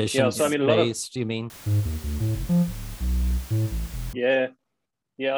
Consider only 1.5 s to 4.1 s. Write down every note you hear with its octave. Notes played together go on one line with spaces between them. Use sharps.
G#2
D#2
D2
A2
F1
F3
D1
B1
A2
A1
E1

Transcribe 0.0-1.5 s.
Like yeah, so I mean, a lot of you mean?